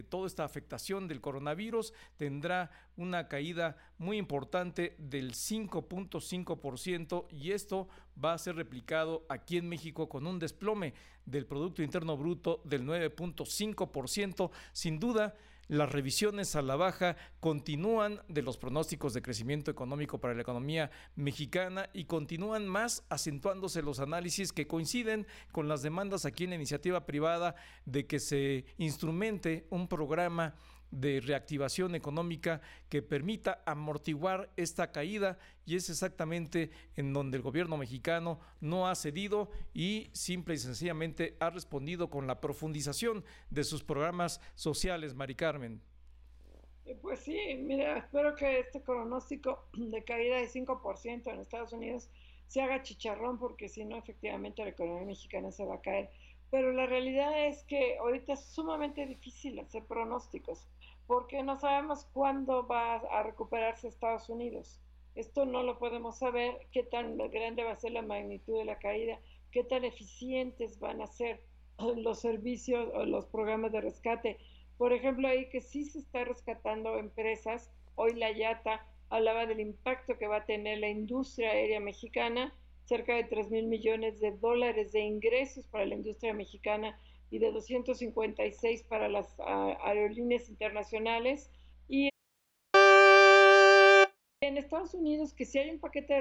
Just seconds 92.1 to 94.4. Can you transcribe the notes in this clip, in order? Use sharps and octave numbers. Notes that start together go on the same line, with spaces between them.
G4 D5